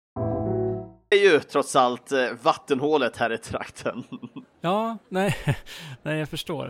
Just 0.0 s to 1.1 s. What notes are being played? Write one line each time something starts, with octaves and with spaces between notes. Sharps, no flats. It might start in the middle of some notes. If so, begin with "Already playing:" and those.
A1 E4
A1
F#3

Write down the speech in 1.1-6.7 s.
ju trots allt eh, vattenhålet här i trakten. Ja, nej, nej jag förstår,